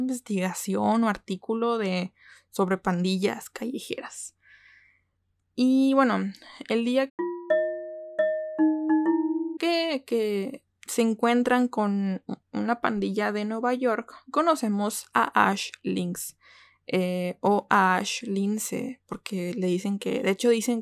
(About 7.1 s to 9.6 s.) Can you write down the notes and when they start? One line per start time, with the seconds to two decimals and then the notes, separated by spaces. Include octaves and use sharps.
7.19 F4
7.50 D#5
8.19 D#5
8.59 D#4
8.90 D#4
9.06 E4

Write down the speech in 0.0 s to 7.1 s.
investigación o artículo de, sobre pandillas callejeras. Y bueno, el día